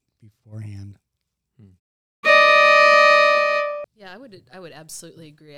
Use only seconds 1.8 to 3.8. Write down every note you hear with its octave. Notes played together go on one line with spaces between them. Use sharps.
D5 D#5